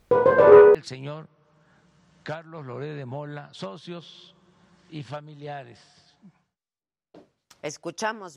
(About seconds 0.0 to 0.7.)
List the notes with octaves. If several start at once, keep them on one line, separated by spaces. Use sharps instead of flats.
B4
C5
B4 D5
G#4
B4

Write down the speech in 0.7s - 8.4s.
el señor Carlos Loré de Mola, socios y familiares. Escuchamos